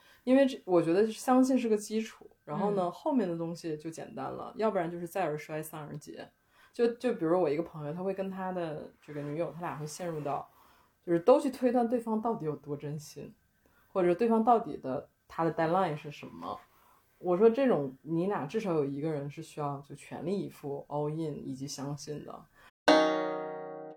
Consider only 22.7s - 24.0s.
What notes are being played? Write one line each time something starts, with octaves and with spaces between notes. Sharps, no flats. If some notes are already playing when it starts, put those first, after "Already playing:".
D#3 F#3 C#4 D#4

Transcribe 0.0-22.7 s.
因为这我觉得相信是个基础，然后呢，后面的东西就简单了，要不然就是再而衰，三而竭。就就比如我一个朋友，他会跟他的这个女友，他俩会陷入到，就是都去推断对方到底有多真心，或者对方到底的他的 deadline 是什么。我说这种你俩至少有一个人是需要就全力以赴 all in 以及相信的，